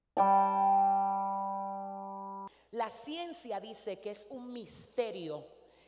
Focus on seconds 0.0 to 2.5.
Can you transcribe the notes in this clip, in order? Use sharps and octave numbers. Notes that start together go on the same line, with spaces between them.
G3 G5 A5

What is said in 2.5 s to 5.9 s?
La ciencia dice que es un misterio